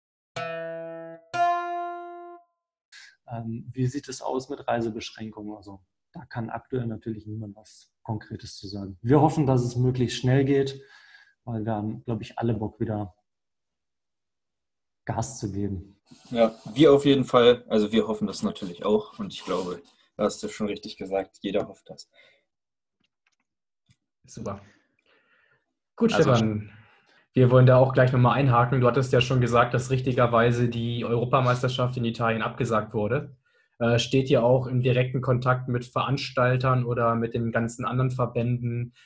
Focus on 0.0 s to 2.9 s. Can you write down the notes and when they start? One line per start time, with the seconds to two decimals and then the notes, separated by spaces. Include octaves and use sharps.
0.36 E3
1.34 F4